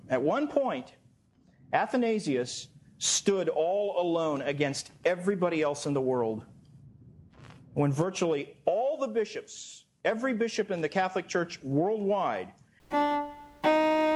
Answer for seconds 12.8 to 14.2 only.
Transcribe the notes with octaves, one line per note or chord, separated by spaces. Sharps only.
D4
D#4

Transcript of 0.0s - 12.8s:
At one point, Athanasius stood all alone against everybody else in the world when virtually all the bishops every bishop in the Catholic Church worldwide